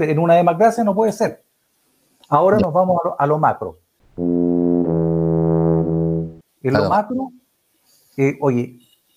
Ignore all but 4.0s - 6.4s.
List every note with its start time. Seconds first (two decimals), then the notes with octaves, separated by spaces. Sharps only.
4.18 F2
4.85 E2
5.85 E2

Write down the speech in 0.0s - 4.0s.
En una democracia no puede ser. Ahora nos vamos a lo, macro.